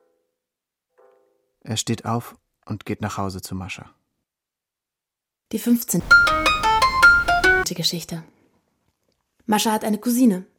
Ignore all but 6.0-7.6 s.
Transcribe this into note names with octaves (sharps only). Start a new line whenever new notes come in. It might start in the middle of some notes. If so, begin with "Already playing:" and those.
F6
D#4
D#6
A4
C6
F6
F5
F#4